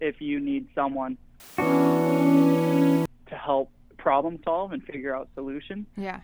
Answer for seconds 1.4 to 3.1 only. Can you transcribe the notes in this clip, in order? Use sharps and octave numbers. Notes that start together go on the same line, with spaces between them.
E3 B3 C#4 D4 F#4
C#4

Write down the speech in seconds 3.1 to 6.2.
to help problem solve and figure out solutions, yeah.